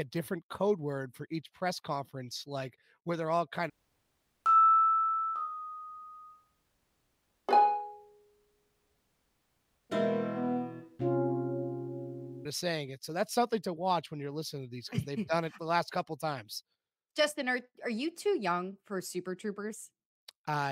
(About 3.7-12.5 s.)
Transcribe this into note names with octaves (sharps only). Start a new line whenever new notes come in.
E6
D#6
G#4 B4 G#5
B2 E3 G#3 A#3 E4 C5
B3
C3 C#4 F4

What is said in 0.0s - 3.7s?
a different code word for each press conference, like where they're all kind